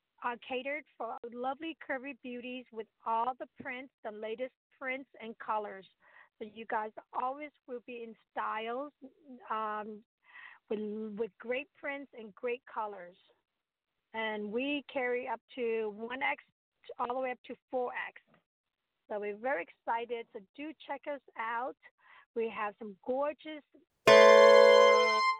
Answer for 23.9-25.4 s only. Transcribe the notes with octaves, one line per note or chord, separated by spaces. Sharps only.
A3 B4 C#5 C6